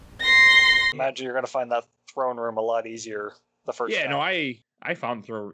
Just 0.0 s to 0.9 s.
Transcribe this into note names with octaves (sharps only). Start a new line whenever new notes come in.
C6 A#6